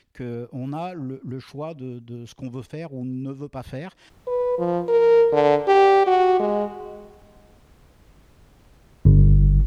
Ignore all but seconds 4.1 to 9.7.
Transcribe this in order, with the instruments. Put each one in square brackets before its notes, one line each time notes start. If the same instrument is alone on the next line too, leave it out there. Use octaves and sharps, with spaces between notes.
[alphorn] B4
F3
A#4
D3
G4
F#4
G#3
[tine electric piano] G1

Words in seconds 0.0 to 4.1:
qu'on a le, choix de, ce qu'on veut faire ou ne veut pas faire.